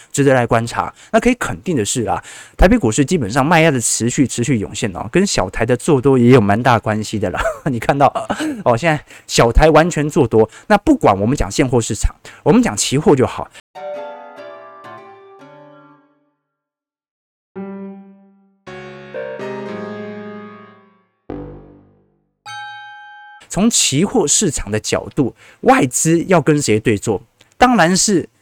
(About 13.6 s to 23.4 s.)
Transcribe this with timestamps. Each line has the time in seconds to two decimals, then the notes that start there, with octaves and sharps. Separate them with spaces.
13.75 F3 G3 D5 F#5 A#5
13.94 B3 C#4 G#4 F5 A5
14.36 A#2 C#4 E4 G4 D5
14.84 A2 F4 F#5
14.98 G4
15.39 D3 C#4
17.56 G3
18.67 C#2 F#4 C#5
19.14 A#4 C5 D5
19.39 C3 G#3 G4 D#5 A#5
19.66 A2 F#3 C5
21.29 G1
22.46 G#5 E6 G6 C#7 G7